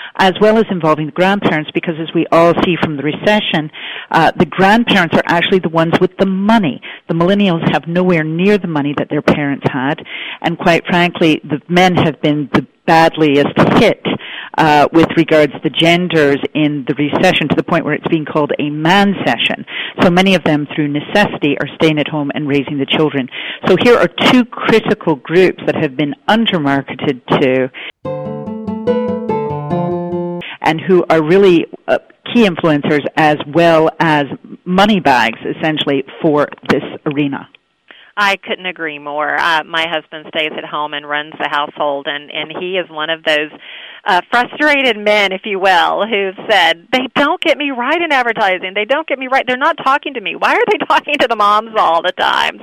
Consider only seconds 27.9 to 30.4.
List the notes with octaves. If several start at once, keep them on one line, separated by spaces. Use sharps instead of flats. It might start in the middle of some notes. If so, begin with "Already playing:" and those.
D3 C5
A3
A3
A3
A3 B4
A3
D3 A4
D3
F3 F4
F3
F3